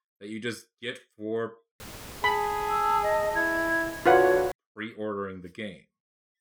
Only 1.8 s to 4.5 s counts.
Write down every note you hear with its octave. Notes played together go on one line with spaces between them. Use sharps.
G#4 A5 B5
E6
D#5
E4 G#6
D3 F4 F#4 B4 C#5 F#5